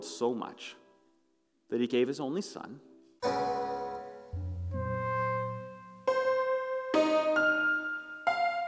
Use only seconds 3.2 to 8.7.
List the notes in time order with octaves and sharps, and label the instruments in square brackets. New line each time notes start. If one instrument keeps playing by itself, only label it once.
[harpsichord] C#2 C#3 B3 B4
[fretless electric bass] F2 D4
[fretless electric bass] A#2 F#3 B3 [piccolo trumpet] C5
[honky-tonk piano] C5
D#4
F6
F5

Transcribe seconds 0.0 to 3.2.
so much that he gave his only Son,